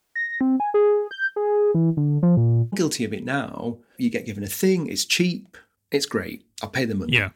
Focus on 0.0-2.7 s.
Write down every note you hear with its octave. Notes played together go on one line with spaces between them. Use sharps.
A#6
C4
G#5
G#4
G6
G#4
E3
D3
F3
A#2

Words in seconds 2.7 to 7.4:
guilty of it now. You get given a thing, it's cheap, it's great. I'll pay the money. Yeah.